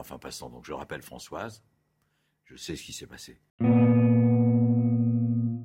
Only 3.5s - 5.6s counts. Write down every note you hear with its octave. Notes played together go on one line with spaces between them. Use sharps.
A#2 B3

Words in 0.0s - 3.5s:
Enfin, passant. Donc je rappelle Françoise. Je sais ce qui s'est passé.